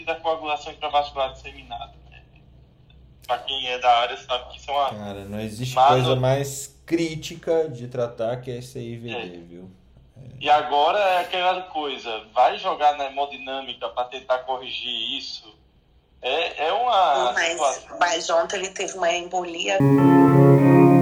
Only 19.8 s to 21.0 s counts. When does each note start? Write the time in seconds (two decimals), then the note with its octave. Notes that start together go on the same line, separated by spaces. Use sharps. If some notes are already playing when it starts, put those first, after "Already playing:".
Already playing: C#3
19.98 F3 A4
20.28 C#3
20.58 F3 D#4